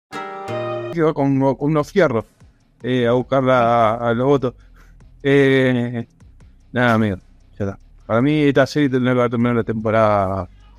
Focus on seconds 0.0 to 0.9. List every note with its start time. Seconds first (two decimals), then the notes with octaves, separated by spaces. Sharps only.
0.13 G3 G#4 A#4 E5
0.48 A#2 D#5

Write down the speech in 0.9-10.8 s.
que va con, unos fierros eh, a buscar la- a, los votos. Eh, nada, amigo, ya está. Para mí esta serie tendrá que terminar la temporada